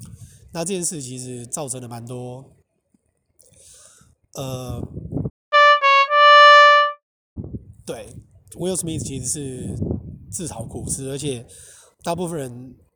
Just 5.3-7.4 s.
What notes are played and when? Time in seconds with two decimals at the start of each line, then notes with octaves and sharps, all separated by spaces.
5.53 D5
5.82 C#5
6.10 D5